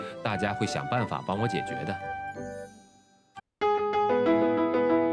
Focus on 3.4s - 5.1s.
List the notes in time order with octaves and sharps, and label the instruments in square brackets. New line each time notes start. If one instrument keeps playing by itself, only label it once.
[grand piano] G#4
G#4
G#4
B3
E4
B3
E4
B3
E4